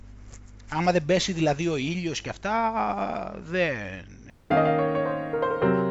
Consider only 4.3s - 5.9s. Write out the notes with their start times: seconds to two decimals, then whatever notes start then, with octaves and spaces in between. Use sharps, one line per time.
4.50 D#3 A#3 C#4 F5
4.57 D#5
4.65 F5
4.79 C#5
4.95 C#5
5.06 C5
5.33 A#4
5.42 C5
5.51 A#4
5.61 C3 F#3 C4 A#4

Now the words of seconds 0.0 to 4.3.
Άμα δεν πέσει δηλαδή ο ήλιος και αυτά, δεν,